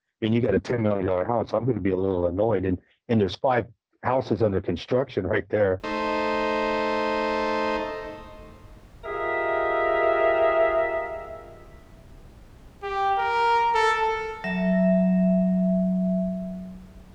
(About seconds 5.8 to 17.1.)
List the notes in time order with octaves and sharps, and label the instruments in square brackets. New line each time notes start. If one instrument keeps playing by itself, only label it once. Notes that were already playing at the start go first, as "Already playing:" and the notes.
[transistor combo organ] A3 D#4 C5
[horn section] F4 G4 G#4 A#4 D#5 E5
[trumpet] G4
A#4
A4
[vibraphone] F#3 E5